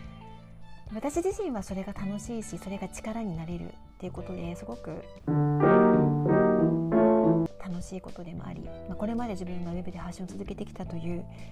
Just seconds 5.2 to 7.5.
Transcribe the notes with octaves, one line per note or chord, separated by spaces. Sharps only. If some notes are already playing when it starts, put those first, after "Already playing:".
D3
F#3 A#3 D#4 G4
D3
F#3 A#3 D#4 G4
E3
A3 C#4 F4
E3